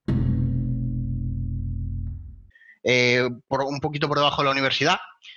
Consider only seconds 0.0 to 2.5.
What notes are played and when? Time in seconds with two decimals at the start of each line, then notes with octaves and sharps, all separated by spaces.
0.08 F1 B1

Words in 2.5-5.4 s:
eh, por, un poquito por debajo de la universidad.